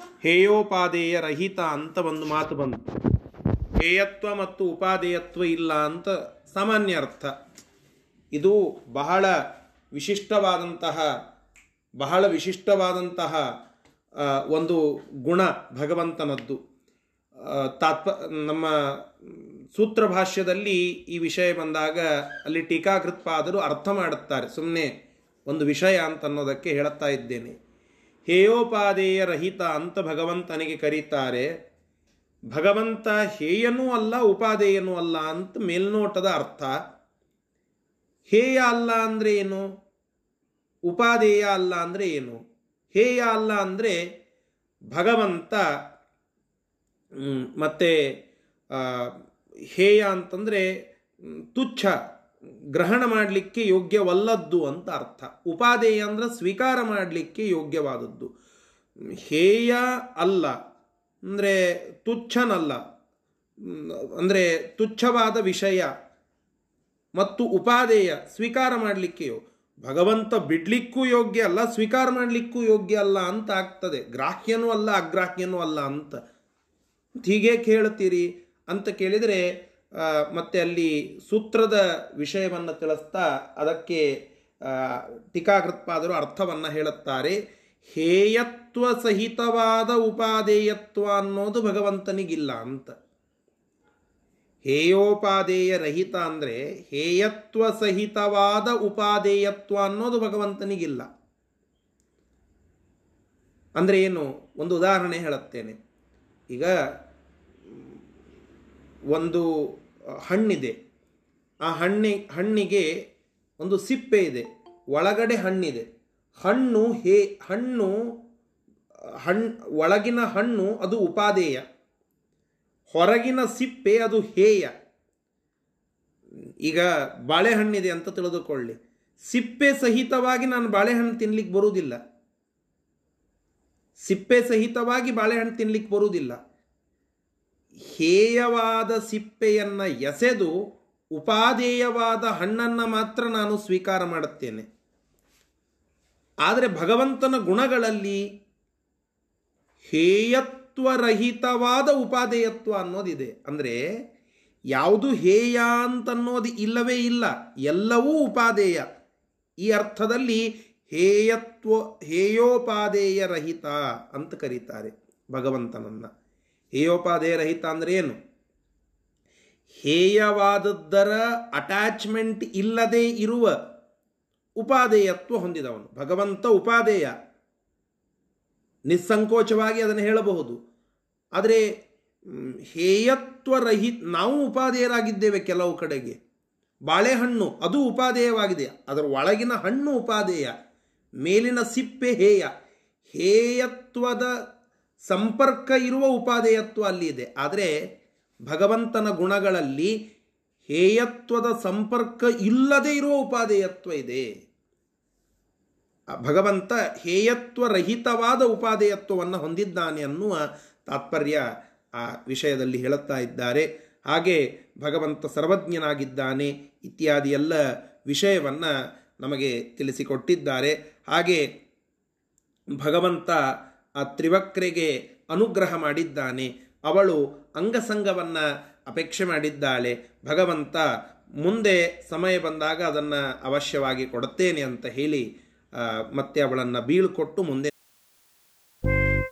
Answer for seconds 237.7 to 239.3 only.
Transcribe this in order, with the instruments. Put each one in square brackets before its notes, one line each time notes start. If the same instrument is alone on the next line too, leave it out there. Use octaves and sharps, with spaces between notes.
[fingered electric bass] G1 [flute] C5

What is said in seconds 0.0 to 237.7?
ಹೇಯೋಪಾದೇಯ ರಹಿತ ಅಂತ ಒಂದು ಮಾತು ಬಂತು. ಹೇಯತ್ವ ಮತ್ತು ಉಪಾದೇಯತ್ವ ಇಲ್ಲ ಅಂತ ಸಾಮಾನ್ಯ ಅರ್ಥ. ಇದು ಬಹಳ ವಿಶಿಷ್ಟವಾದಂತಹ ಬಹಳ ವಿಶಿಷ್ಟವಾದಂತಹ ಒಂದು ಗುಣ ಭಗವಂತನದ್ದು. ತಾತ್ಪ, ನಮ್ಮ ಸೂತ್ರ ಭಾಷ್ಯದಲ್ಲಿ ಈ ವಿಷಯ ಬಂದಾಗ ಅಲ್ಲಿ ಟೀಕಾಕೃತ್ಪಾದರು ಅರ್ಥ ಮಾಡುತ್ತಾರೆ. ಸುಮ್ಮನೆ ಒಂದು ವಿಷಯ ಅಂತ ಅನ್ನೋದಕ್ಕೆ ಹೇಳುತ್ತಾ ಇದ್ದೇನೆ. ಹೇಯೋಪಾದೇಯ ರಹಿತ ಅಂತ ಭಗವಂತನಿಗೆ ಕರೀತಾರೆ. ಭಗವಂತ ಹೇಯನೂ ಅಲ್ಲ, ಉಪಾದೇಯನೂ ಅಲ್ಲ ಅಂತ ಮೇಲ್ನೋಟದ ಅರ್ಥ. ಹೇಯ ಅಲ್ಲ ಅಂದರೆ ಏನು? ಉಪಾದೇಯ ಅಲ್ಲ ಅಂದರೆ ಏನು? ಹೇಯ ಅಲ್ಲ ಅಂದರೆ ಭಗವಂತ ಮತ್ತು ಹೇಯ ಅಂತಂದರೆ ತುಚ್ಛ, ಗ್ರಹಣ ಮಾಡಲಿಕ್ಕೆ ಯೋಗ್ಯವಲ್ಲದ್ದು ಅಂತ ಅರ್ಥ. ಉಪಾದೇಯ ಅಂದರೆ ಸ್ವೀಕಾರ ಮಾಡಲಿಕ್ಕೆ ಯೋಗ್ಯವಾದದ್ದು. ಹೇಯ ಅಲ್ಲ ಅಂದರೆ ತುಚ್ಛನಲ್ಲ. ಅಂದರೆ ತುಚ್ಛವಾದ ವಿಷಯ ಮತ್ತು ಉಪಾದೇಯ ಸ್ವೀಕಾರ ಮಾಡಲಿಕ್ಕೆಯೋ ಭಗವಂತ ಬಿಡ್ಲಿಕ್ಕೂ ಯೋಗ್ಯ ಅಲ್ಲ, ಸ್ವೀಕಾರ ಮಾಡಲಿಕ್ಕೂ ಯೋಗ್ಯ ಅಲ್ಲ ಅಂತ ಆಗ್ತದೆ. ಗ್ರಾಹ್ಯನೂ ಅಲ್ಲ, ಅಗ್ರಾಹ್ಯನೂ ಅಲ್ಲ ಅಂತ. ಹೀಗೆ ಕೇಳ್ತೀರಿ ಅಂತ ಕೇಳಿದರೆ ಮತ್ತೆ ಅಲ್ಲಿ ಸೂತ್ರದ ವಿಷಯವನ್ನು ತಿಳಿಸ್ತಾ ಅದಕ್ಕೆ ಟೀಕಾಕೃತ್ಪಾದರು ಅರ್ಥವನ್ನು ಹೇಳುತ್ತಾರೆ. ಹೇಯತ್ವ ಸಹಿತವಾದ ಉಪಾದೇಯತ್ವ ಅನ್ನೋದು ಭಗವಂತನಿಗಿಲ್ಲ ಅಂತ. ಹೇಯೋಪಾದೇಯ ರಹಿತ ಅಂದರೆ ಹೇಯತ್ವ ಸಹಿತವಾದ ಉಪಾದೇಯತ್ವ ಅನ್ನೋದು ಭಗವಂತನಿಗಿಲ್ಲ. ಅಂದರೆ ಏನು? ಒಂದು ಉದಾಹರಣೆ ಹೇಳುತ್ತೇನೆ. ಈಗ ಒಂದು ಹಣ್ಣಿದೆ. ಆ ಹಣ್ಣಿ, ಹಣ್ಣಿಗೆ ಒಂದು ಸಿಪ್ಪೆ ಇದೆ. ಒಳಗಡೆ ಹಣ್ಣಿದೆ. ಹಣ್ಣು ಹೇ, ಹಣ್ಣು ಹಣ್ಣು ಒಳಗಿನ ಹಣ್ಣು ಅದು ಉಪಾದೇಯ. ಹೊರಗಿನ ಸಿಪ್ಪೆ ಅದು ಹೇಯ. ಈಗ ಬಾಳೆಹಣ್ಣಿದೆ ಅಂತ ತಿಳಿದುಕೊಳ್ಳಿ. ಸಿಪ್ಪೆ ಸಹಿತವಾಗಿ ನಾನು ಬಾಳೆಹಣ್ಣು ತಿನ್ಲಿಕ್ಕೆ ಬರುವುದಿಲ್ಲ. ಸಿಪ್ಪೆ ಸಹಿತವಾಗಿ ಬಾಳೆಹಣ್ಣು ತಿನ್ಲಿಕ್ಕೆ ಬರುವುದಿಲ್ಲ. ಹೇಯವಾದ ಸಿಪ್ಪೆಯನ್ನು ಎಸೆದು ಉಪಾದೇಯವಾದ ಹಣ್ಣನ್ನು ಮಾತ್ರ ನಾನು ಸ್ವೀಕಾರ ಮಾಡುತ್ತೇನೆ. ಆದರೆ ಭಗವಂತನ ಗುಣಗಳಲ್ಲಿ ಹೇಯತ್ ರಹಿತವಾದ ಉಪಾದೇಯತ್ವ ಅನ್ನೋದಿದೆ. ಅಂದರೆ ಯಾವುದು ಹೇಯ ಅಂತನ್ನೋದು ಇಲ್ಲವೇ ಇಲ್ಲ, ಎಲ್ಲವೂ ಉಪಾದೇಯ ಈ ಅರ್ಥದಲ್ಲಿ ಹೇಯತ್ವ ಹೇಯೋಪಾದೇಯ ರಹಿತ ಅಂತ ಕರೀತಾರೆ ಭಗವಂತನನ್ನ. ಹೇಯೋಪಾದೇಯ ರಹಿತ ಅಂದರೆ ಏನು? ಹೇಯವಾದದ್ದರ ಅಟ್ಯಾಚ್ಮೆಂಟ್ ಇಲ್ಲದೆ ಇರುವ ಉಪಾದೇಯತ್ವ ಹೊಂದಿದವನು. ಭಗವಂತ ಉಪಾದೇಯ ನಿಸ್ಸಂಕೋಚವಾಗಿ ಅದನ್ನು ಹೇಳಬಹುದು. ಆದರೆ ಹೇಯತ್ವರಹಿತ, ನಾವು ಉಪಾದೇಯರಾಗಿದ್ದೇವೆ ಕೆಲವು ಕಡೆಗೆ. ಬಾಳೆಹಣ್ಣು, ಅದು ಉಪಾದೇಯವಾಗಿದೆ ಅದರ ಒಳಗಿನ ಹಣ್ಣು ಉಪಾದೇಯ ಮೇಲಿನ ಸಿಪ್ಪೆ ಹೇಯ. ಹೇಯತ್ವದ ಸಂಪರ್ಕ ಇರುವ ಉಪಾದೇಯತ್ವ ಅಲ್ಲಿ ಇದೆ. ಆದರೆ, ಭಗವಂತನ ಗುಣಗಳಲ್ಲಿ ಹೇಯತ್ವದ ಸಂಪರ್ಕ ಇಲ್ಲದೇ ಇರುವ ಉಪಾದೇಯತ್ವ ಇದೆ. ಭಗವಂತ ಹೇಯತ್ವರಹಿತವಾದ ಉಪಾದೇಯತ್ವವನ್ನು ಹೊಂದಿದ್ದಾನೆ ಅನ್ನುವ ತಾತ್ಪರ್ಯ ಆ ವಿಷಯದಲ್ಲಿ ಹೇಳುತ್ತಾ ಇದ್ದಾರೆ. ಹಾಗೆ ಭಗವಂತ ಸರ್ವಜ್ಞನಾಗಿದ್ದಾನೆ ಇತ್ಯಾದಿ ಎಲ್ಲ ವಿಷಯವನ್ನು ನಮಗೆ ತಿಳಿಸಿಕೊಟ್ಟಿದ್ದಾರೆ. ಹಾಗೆ ಭಗವಂತ ಆ ತ್ರಿವಕ್ರೆಗೆ ಅನುಗ್ರಹ ಮಾಡಿದ್ದಾನೆ. ಅವಳು ಅಂಗಸಂಗವನ್ನು ಅಪೇಕ್ಷೆ ಮಾಡಿದ್ದಾಳೆ. ಭಗವಂತ ಮುಂದೆ ಸಮಯ ಬಂದಾಗ ಅದನ್ನು ಅವಶ್ಯವಾಗಿ ಕೊಡುತ್ತೇನೆ ಅಂತ ಹೇಳಿ ಮತ್ತೆ ಅವಳನ್ನು ಬೀಳ್ಕೊಟ್ಟು ಮುಂದೆ